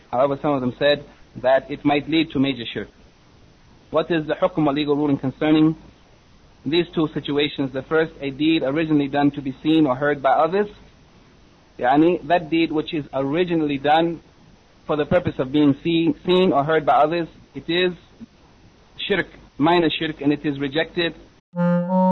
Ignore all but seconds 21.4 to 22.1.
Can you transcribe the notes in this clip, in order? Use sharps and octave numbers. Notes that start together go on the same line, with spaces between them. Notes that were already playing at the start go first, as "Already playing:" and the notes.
F3
F#3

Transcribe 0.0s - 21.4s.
However, some of them said that it might lead to major shirk. What is the hukum or legal ruling concerning these two situations? The first, a deed originally done to be seen or heard by others, Yani that deed which is originally done for the purpose of being seen, seen or heard by others, it is shirk, minor shirk, and it is rejected.